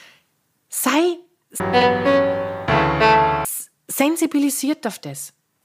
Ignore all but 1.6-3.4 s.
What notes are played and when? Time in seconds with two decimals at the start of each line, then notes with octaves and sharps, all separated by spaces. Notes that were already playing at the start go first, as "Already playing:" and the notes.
Already playing: A1 G2 F#3
1.73 B3
2.05 C#4
2.68 D2 C#3 E3 A3
3.00 A3